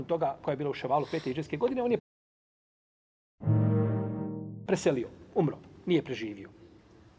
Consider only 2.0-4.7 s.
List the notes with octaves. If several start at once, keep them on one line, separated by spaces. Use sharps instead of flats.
A2 D#3 G3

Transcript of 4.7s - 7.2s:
preselio, umro, nije preživio.